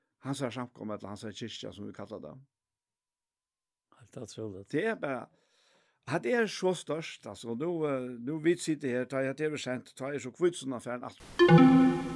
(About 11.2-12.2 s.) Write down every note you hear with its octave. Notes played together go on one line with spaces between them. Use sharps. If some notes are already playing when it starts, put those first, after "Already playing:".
F4
E3
C4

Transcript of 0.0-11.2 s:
hans samkommet eller hans kyrkja, som vi kallar det. Helt otroligt. Det er bare, Hat er så størst, altså, nu, nu vi sitter her, ta jeg til vi sent, ta jeg så kvitsen affæren at